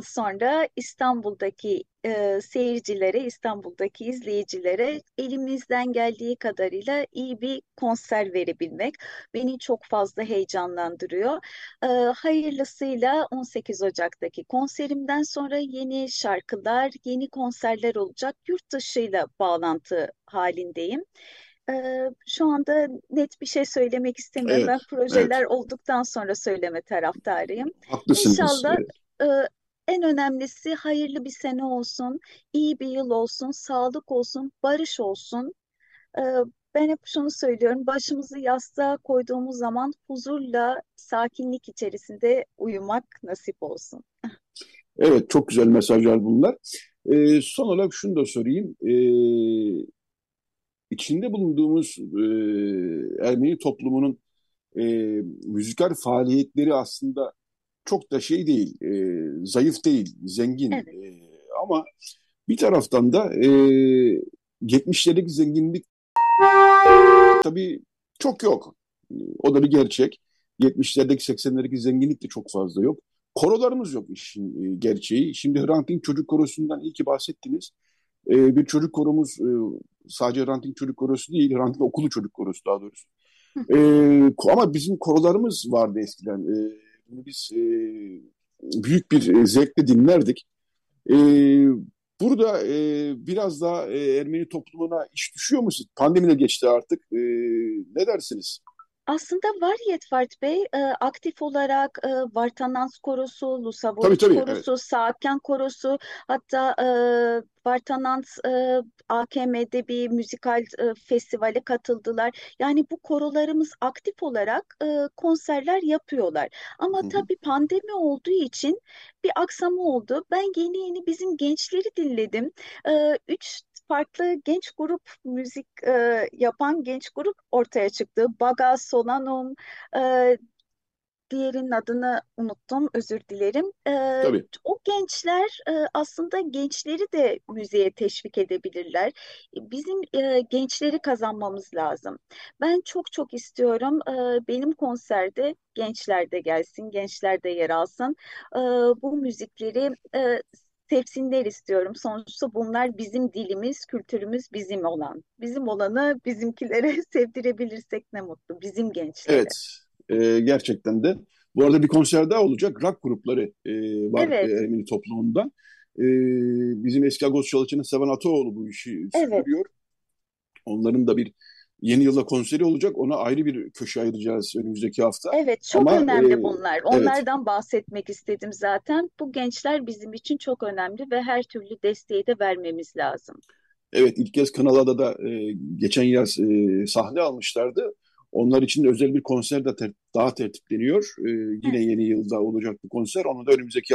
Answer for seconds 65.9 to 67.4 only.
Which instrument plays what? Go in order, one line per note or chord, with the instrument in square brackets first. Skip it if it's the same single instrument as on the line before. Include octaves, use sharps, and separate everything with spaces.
[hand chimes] A#5
[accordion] G4
[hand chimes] F#4 A#4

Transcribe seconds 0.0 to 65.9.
sonra İstanbul'daki e, seyircilere, İstanbul'daki izleyicilere elimizden geldiği kadarıyla iyi bir konser verebilmek beni çok fazla heyecanlandırıyor. E, hayırlısıyla 18 Ocak'taki konserimden sonra yeni şarkılar, yeni konserler olacak. Yurt dışıyla bağlantı halindeyim. Ee, şu anda net bir şey söylemek istemiyorum. Evet, ben projeler evet. olduktan sonra söyleme taraftarıyım. Haklısınız. İnşallah evet. en önemlisi hayırlı bir sene olsun, iyi bir yıl olsun, sağlık olsun, barış olsun. Ee, ben hep şunu söylüyorum, başımızı yastığa koyduğumuz zaman huzurla, sakinlik içerisinde uyumak nasip olsun. Evet, çok güzel mesajlar bunlar. Ee, son olarak şunu da sorayım. Ee, içinde bulunduğumuz e, Ermeni toplumunun e, müzikal faaliyetleri aslında çok da şey değil, e, zayıf değil, zengin. Evet. E, ama bir taraftan da e, 70'lerdeki zenginlik